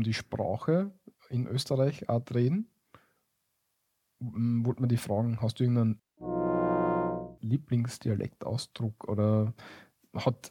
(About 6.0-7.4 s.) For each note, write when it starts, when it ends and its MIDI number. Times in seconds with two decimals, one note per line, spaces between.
6.21 7.34 35
6.21 7.34 53
6.21 7.34 63
6.21 7.34 65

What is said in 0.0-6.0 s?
die Sprache in Österreich auch drehen. M, Wollte man die fragen, hast du irgendeinen